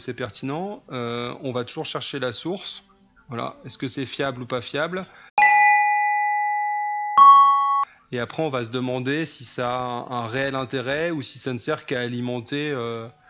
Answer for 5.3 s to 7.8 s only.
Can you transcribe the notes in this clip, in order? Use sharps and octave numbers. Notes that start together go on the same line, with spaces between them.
G#5 B6
C#6